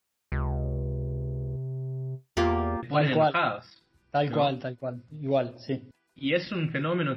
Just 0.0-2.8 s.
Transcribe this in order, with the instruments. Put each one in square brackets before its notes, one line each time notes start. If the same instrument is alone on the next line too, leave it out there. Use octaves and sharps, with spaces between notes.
[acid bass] C#2 [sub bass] C3
[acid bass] E2 [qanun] A#3 F4 G4